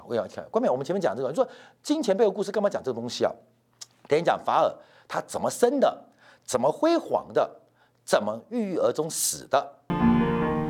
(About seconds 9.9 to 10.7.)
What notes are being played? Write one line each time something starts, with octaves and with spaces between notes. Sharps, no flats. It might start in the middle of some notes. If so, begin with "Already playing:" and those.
Already playing: D3 F3
D#2
A#3
D#3